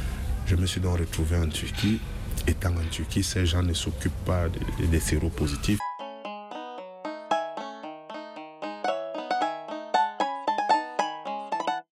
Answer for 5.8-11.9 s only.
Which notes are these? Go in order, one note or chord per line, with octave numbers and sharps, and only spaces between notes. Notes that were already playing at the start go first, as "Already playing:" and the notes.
Already playing: G#5 B5
A3 C#4
G#3
B3 D#4
F#3
A3 D#4
D#3 E5 G#5
A3 C#4
D#3
A3 D#4
D#3
G#3 D#4
F#5
E3 C#5 E5
B3 D#4
F#5
D#3 E5 G#5
A3 D#4
G#3 F#5 A5
C#4 G#5 B5
G#3 A5
G#5
B3 D#4 F#5 A5
D#3 G#5 B5
G#3 C#4
E3 A5
B5
F#5 A5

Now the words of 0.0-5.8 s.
Je me suis donc retrouvé en Turquie. Étant en Turquie, ces gens ne s'occupent pas de- de- des séropositifs.